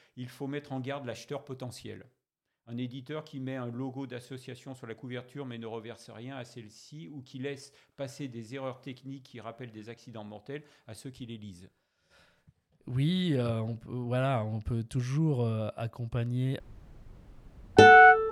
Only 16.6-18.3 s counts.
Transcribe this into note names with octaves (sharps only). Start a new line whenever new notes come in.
A4 F#5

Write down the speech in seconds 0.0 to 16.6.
il faut mettre en garde l'acheteur potentiel. Un éditeur qui met un logo d'association sur la couverture mais ne reverse rien à celle-ci ou qui laisse passer des erreurs techniques qui rappellent des accidents mortels à ceux qui les lisent oui, euh, on peut, toujours euh, accompagner.